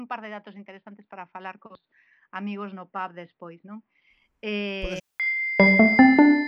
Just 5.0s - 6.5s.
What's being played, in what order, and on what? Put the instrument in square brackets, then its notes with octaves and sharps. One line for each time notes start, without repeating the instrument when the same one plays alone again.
[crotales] C7
[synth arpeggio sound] G3 [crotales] C7
[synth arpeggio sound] A3
[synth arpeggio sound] C4 [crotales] A6
[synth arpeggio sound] D4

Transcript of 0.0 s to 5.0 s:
par de datos interesantes para falar cos amigos no pub despois, non? Eh... Podes